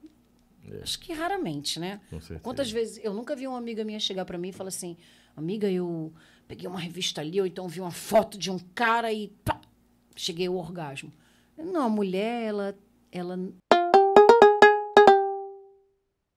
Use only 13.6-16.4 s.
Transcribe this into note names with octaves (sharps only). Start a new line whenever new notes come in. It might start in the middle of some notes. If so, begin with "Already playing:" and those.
F4
G4
G#4
A#4
G#4
G#4
G#4
G4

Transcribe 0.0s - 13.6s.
Acho que raramente, né? Quantas vezes eu nunca vi uma amiga minha chegar para mim e falar assim: "Amiga, eu peguei uma revista ali ou então vi uma foto de um cara e pá, cheguei ao orgasmo". Não, a mulher ela ela